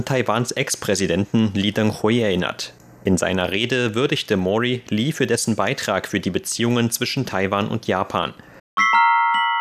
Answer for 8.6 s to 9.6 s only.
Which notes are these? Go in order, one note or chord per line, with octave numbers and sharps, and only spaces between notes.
C#6 E6 B6 C7 G7
A#5 F6
B6 F#7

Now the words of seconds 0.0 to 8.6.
Taiwans Ex-Präsidenten Lee Teng-hui erinnert. In seiner Rede würdigte Mori Lee für dessen Beitrag für die Beziehungen zwischen Taiwan und Japan.